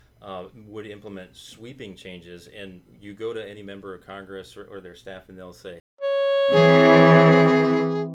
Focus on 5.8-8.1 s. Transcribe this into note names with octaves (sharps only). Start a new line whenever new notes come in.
C#5
E3 C4 G#4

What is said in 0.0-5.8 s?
uh, would implement sweeping changes. And you go to any member of Congress or, or their staff, and they'll say,